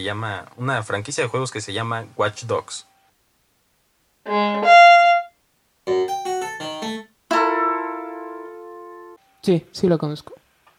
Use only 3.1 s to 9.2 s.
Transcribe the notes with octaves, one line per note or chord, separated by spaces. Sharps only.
G#3
F5
F#2
G5
F#4
A4
D#3
A3
E4 F4 A4 A#4